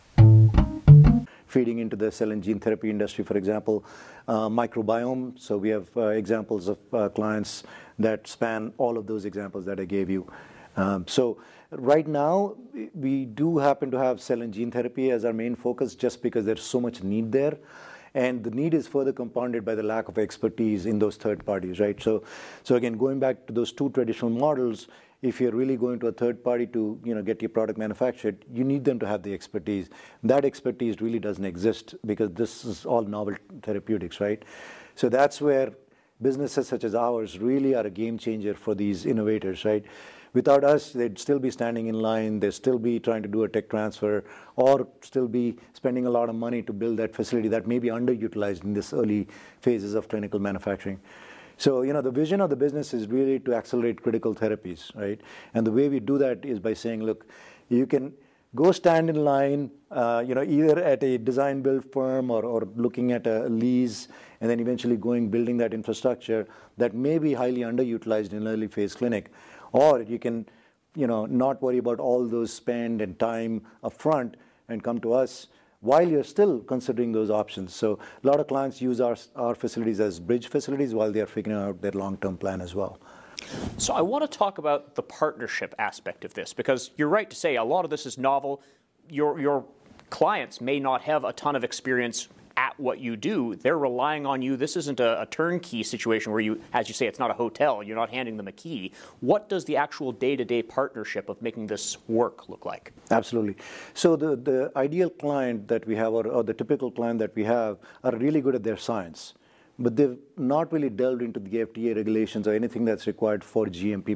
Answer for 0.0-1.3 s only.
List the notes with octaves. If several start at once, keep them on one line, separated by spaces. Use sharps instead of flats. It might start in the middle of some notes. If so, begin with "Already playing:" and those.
A2
C#4 D#4
D3
A#3 B3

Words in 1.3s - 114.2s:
feeding into the cell and gene therapy industry, for example, uh, microbiome. So we have uh, examples of uh, clients that span all of those examples that I gave you. Um, so right now, we do happen to have cell and gene therapy as our main focus just because there's so much need there and the need is further compounded by the lack of expertise in those third parties, right? So, so again, going back to those two traditional models, if you're really going to a third party to you know get your product manufactured, you need them to have the expertise. That expertise really doesn't exist because this is all novel therapeutics, right? So that's where businesses such as ours really are a game changer for these innovators, right? Without us, they'd still be standing in line, they'd still be trying to do a tech transfer, or still be spending a lot of money to build that facility that may be underutilized in this early phases of clinical manufacturing. So, you know, the vision of the business is really to accelerate critical therapies, right? And the way we do that is by saying, look, you can go stand in line, uh, you know, either at a design build firm or, or looking at a lease, and then eventually going building that infrastructure that may be highly underutilized in early phase clinic. Or you can, you know, not worry about all those spend and time upfront and come to us while you're still considering those options. So a lot of clients use our, our facilities as bridge facilities while they're figuring out their long-term plan as well. So I want to talk about the partnership aspect of this because you're right to say a lot of this is novel. Your your clients may not have a ton of experience at at what you do, they're relying on you. This isn't a, a, turnkey situation where you, as you say, it's not a hotel. You're not handing them a key. What does the actual day-to-day partnership of making this work look like? Absolutely. So the, the ideal client that we have, or, or the typical client that we have, are really good at their science but they've not really delved into the FDA regulations or anything that's required for GMP